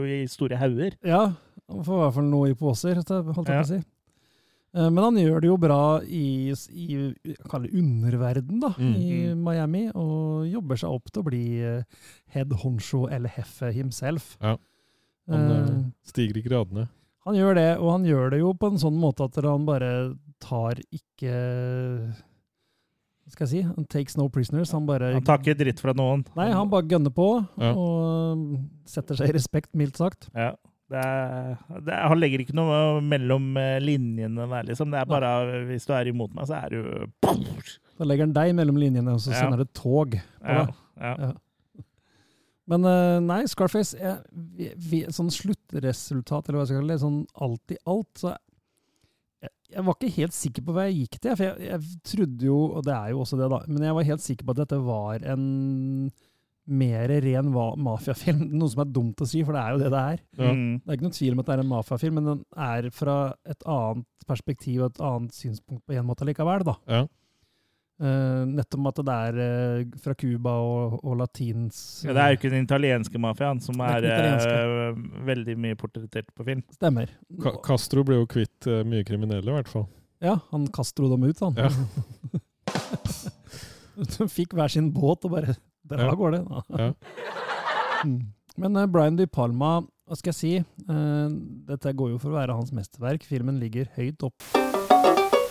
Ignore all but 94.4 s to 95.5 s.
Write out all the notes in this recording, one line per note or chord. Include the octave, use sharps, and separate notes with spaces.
C4 D4 G4
G3
C#4 F#5
E3 F#4 C#5
G4
B4 C#5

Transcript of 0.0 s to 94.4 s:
jo i store hauger. Ja, han får i hvert fall noe i poser, holdt jeg på Ja. å si. Eh, Men han gjør det jo bra i, i det underverden da, Mm. i Miami, og jobber seg opp til å bli eh, head honcho eller heffe himself. Ja. Han Eh, eh, stiger i gradene. Han gjør det, og han gjør det jo på en sånn måte at han bare tar ikke Hva skal jeg si? Han takes no prisoners. Han bare Han tar ikke dritt fra noen. Nei, han bare gønner på, Ja. og setter seg i respekt, mildt sagt. Ja. Det er, det er, han legger ikke noe mellom eh, linjene der, liksom. Det er bare Hvis du er imot meg, så er du Da legger han deg mellom linjene, og så Ja. sender det tog på deg. ja, ja. Men eh, nei, Scarface jeg, vi, vi, Sånn sluttresultat, eller hva jeg skal kalle det, sånn alt i alt, så jeg, jeg var ikke helt sikker på hva jeg gikk til. For jeg, jeg trodde jo, og det er jo også det, da, men jeg var helt sikker på at dette var en mer ren mafiafilm. Noe som er dumt å si, for det er jo det det er. Ja. Mm. Det er ikke noen tvil om at det er en mafiafilm, men den er fra et annet perspektiv og et annet synspunkt på en måte likevel, da. Ja. Eh, nettopp med at det er uh, fra Cuba og, og latins Ja, det er jo ikke den italienske mafiaen som er er, eh, veldig mye portrettert på film. Stemmer. Ka Castro ble jo kvitt eh, mye kriminelle, i hvert fall. Ja, han Castro dem ut, han. Ja. De fikk hver sin båt og bare Der Ja. går det. Ja. Mm. Men eh, Brian De Palma, hva skal jeg si? Eh, dette går jo for å være hans mesterverk. Filmen ligger høyt opp